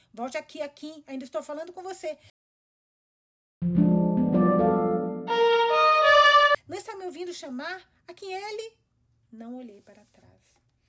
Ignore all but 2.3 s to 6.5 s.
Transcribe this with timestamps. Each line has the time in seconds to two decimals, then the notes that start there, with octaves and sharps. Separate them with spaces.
3.62 F3
3.75 F3 G#3 D4
4.17 B3
4.33 F#3 G3 F4 D5
4.59 A4 F5
5.29 A#4
5.70 D#5
6.03 D5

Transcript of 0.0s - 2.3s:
Volte aqui, aqui. Ainda estou falando com você.